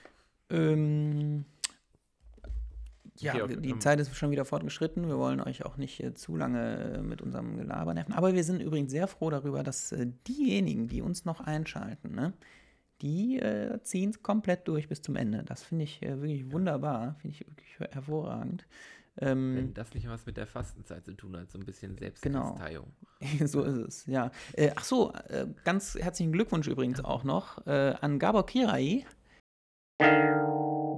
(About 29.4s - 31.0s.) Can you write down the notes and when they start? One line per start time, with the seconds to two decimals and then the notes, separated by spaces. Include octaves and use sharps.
30.00 D3 D#3 D#5 F5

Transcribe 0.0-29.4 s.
Ähm, ja, Okay, okay, die ähm, Zeit ist schon wieder fortgeschritten. Wir wollen euch auch nicht äh, zu lange äh, mit unserem Gelaber nerven. Aber wir sind übrigens sehr froh darüber, dass äh, diejenigen, die uns noch einschalten, ne, die äh, ziehen es komplett durch bis zum Ende. Das finde ich äh, wirklich wunderbar. Finde ich wirklich hervorragend. Ähm, wenn das nicht was mit der Fastenzeit zu tun hat, so ein bisschen Genau. Selbstkasteiung. so ist es, ja. Äh, ach so, äh, ganz herzlichen Glückwunsch übrigens auch noch äh, an Gabor Kirai.